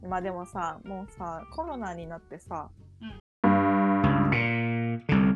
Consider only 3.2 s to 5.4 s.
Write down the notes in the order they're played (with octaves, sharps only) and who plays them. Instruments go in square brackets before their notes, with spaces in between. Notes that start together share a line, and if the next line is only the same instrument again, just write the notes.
[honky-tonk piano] G2
[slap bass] C#2
[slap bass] A#2 [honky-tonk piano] C#7
[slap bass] C2 D3